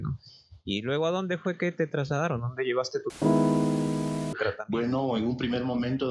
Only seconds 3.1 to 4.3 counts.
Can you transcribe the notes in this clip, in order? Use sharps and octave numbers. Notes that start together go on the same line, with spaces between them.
D#3 G#3 B3 E4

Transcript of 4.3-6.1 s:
tratamiento? Bueno, en un primer momento,